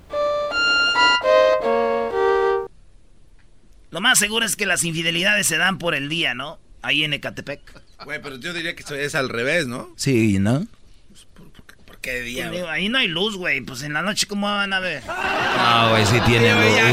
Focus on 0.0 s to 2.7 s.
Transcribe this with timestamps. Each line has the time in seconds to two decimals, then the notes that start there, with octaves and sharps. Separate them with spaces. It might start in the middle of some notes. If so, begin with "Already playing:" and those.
0.12 D5
0.54 F6
0.95 B5 F6
1.24 C5 D#5
1.64 A#3 C#5
2.13 G4 A#4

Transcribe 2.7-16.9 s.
Lo más seguro es que las infidelidades se dan por el día, ¿no? Ahí en Ecatepec. Güey, pero yo diría que eso es al revés, ¿no? Sí, ¿no? ¿Por qué día, Pues, ahí no hay luz, güey. Pues en la noche, ¿cómo van a ver? No, güey, sí tiene.